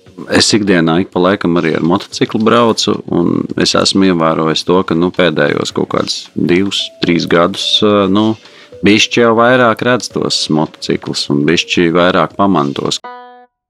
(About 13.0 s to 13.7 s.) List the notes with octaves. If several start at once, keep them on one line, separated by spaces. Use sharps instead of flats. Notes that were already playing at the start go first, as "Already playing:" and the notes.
B3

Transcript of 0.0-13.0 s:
es ikdienā ik pa laikam arī ar motociklu braucu, un es esmu ievērojis to, ka nu, pēdējos kaut kādus divus, trīs gadus. eh, Nu, Bišķi jau vairāk redz tos motociklus, un bišķi vairāk pamantos,